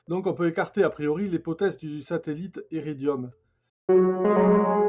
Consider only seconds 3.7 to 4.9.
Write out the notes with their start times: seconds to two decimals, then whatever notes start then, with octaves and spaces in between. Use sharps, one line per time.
3.89 F#3
4.24 G#3
4.36 F#3
4.48 G#3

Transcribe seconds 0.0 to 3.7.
Donc on peut écarter a priori l'hypothèse du satellite Iridium.